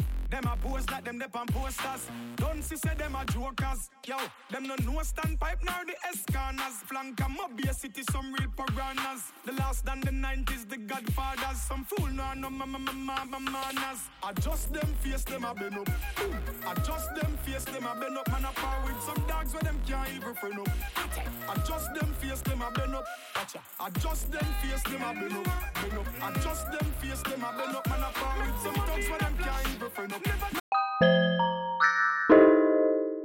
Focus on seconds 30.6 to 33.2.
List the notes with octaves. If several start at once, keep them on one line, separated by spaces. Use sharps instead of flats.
G5 D#6
F3 C5 G#6 G7
A#5
D6 E6 F#6 G6 A6 A#6
D#4 E4 G4 A4 C5 D#5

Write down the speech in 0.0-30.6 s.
Them a pose like them dep on posters. Don't see say them a jokers. Yo, them no no standpipe nor the escanas. Flank a mobile city, some real piranhas. The last than the 90s, the godfathers. Some fool no no ma ma ma ma ma manners. Adjust them face, them a bend up. Adjust them face, them a bend up. Man a par with some dogs where them can't even friend up. Adjust them face, them a bend up. Gotcha. Adjust them face, them a bend up. Bend up. Adjust them face, them a bend up. Man a par with some dogs where them can't even friend up.